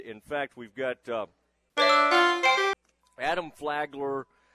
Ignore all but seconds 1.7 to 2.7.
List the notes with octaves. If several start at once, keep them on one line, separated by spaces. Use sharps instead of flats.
D4 B4 C#5 E5
E6
F4 F#5 F6
C5 G5 C7
G4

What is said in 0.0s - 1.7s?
In fact, we've got uh,